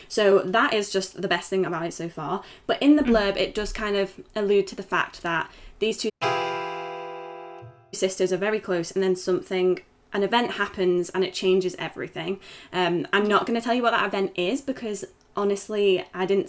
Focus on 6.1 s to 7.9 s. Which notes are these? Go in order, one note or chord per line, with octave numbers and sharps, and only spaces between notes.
E3 E4 F4 G4 G#4